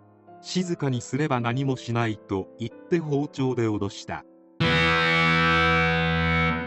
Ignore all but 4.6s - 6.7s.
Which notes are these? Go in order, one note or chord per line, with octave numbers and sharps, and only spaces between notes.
E3 B3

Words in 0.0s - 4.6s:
静かにすれば何もしないと言って包丁で脅した。